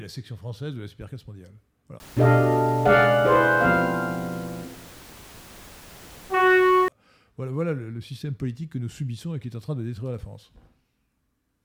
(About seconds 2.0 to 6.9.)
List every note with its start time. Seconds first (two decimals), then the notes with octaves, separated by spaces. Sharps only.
2.17 B2 D4 G4 A4 D#5 F5
2.85 C#3 G#3 G#4 D5 F5 F#5
3.25 E4 G#4 B4 C5
3.61 F3 B3 C4 F5
6.31 F#4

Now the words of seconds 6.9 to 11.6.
Voilà, le, système politique que nous subissons et qui est en train de détruire la France.